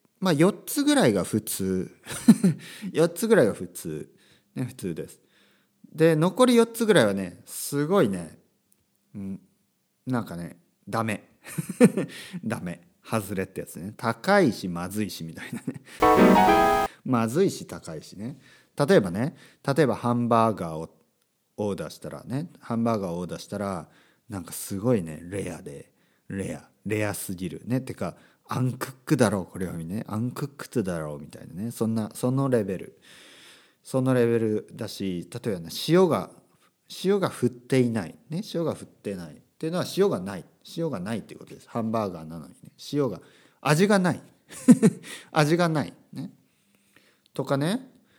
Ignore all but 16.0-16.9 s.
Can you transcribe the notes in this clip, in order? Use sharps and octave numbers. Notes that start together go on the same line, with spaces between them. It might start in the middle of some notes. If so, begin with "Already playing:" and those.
D#4 A4 B4 F#5 B5 C#6
F#3 G3 A3 B3 D#4
F#5 G#5 A#5
E4 G#4 G5